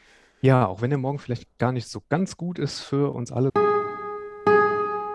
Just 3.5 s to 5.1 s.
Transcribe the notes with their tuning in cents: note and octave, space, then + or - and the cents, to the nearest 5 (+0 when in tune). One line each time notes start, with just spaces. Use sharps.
G#4 -5
G#4 +5